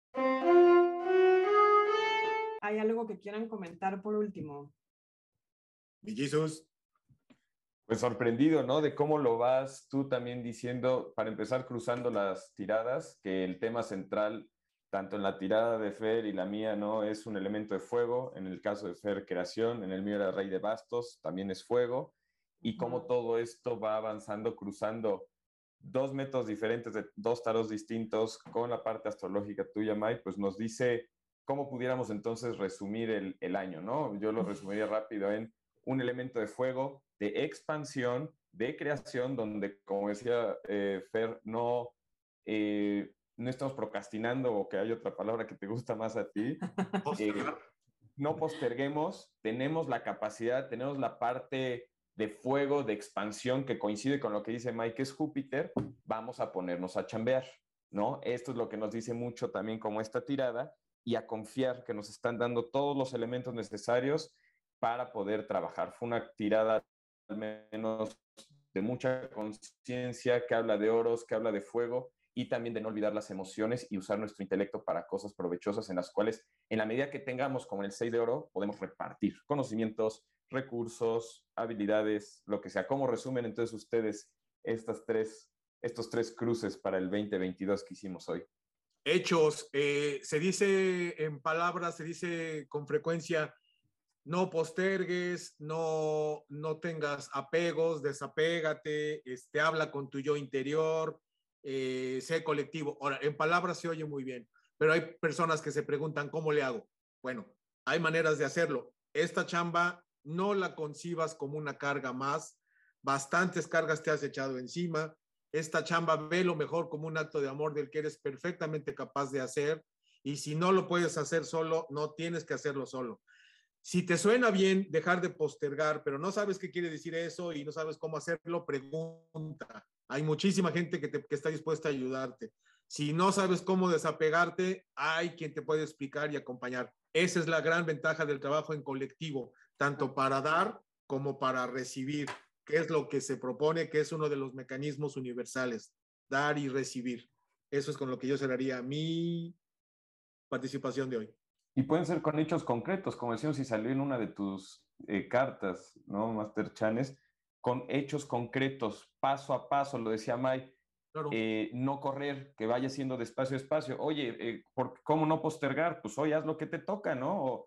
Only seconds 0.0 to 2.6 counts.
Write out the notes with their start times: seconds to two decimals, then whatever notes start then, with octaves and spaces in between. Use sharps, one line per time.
0.15 C4
0.43 F4
1.02 F#4
1.46 G#4
1.88 A4